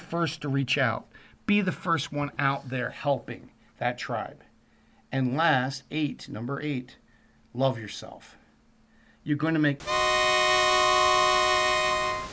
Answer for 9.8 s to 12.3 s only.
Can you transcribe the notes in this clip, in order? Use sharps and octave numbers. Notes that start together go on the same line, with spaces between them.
F#4 D#5 C6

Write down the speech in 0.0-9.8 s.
first to reach out. Be the first one out there helping that tribe. And last, eight, number eight, love yourself. You're going to make